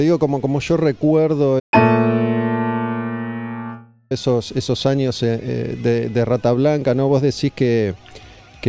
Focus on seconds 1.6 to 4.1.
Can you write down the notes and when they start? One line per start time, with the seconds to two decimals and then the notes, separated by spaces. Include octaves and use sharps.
1.73 A#2 A3 C#5 A5 D#7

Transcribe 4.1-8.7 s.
esos, esos años eh, eh, de, Rata Blanca, ¿no? Vos decís que, que,